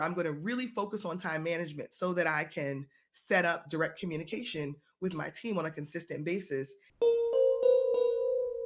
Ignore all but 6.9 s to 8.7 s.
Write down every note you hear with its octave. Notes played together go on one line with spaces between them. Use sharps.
A#4
C5
B4
B4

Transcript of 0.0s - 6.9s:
I'm going to really focus on time management so that I can set up direct communication with my team on a consistent basis,